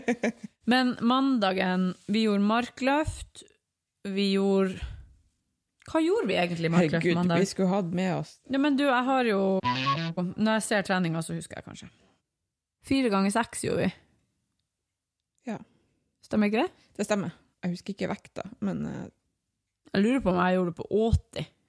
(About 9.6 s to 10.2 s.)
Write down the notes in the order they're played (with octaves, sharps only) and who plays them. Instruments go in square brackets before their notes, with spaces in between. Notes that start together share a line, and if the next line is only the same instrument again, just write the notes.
[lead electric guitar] B2 [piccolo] B5
[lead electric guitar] C3
[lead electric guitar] C#3 [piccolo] C#6
[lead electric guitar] E3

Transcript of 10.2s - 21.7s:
Når jeg ser treninga, så husker jeg kanskje. Fire ganger seks gjorde vi. Ja. Stemmer ikke det? Det stemmer. Jeg husker ikke vekta, men uh... Jeg lurer på om jeg gjorde det på 80.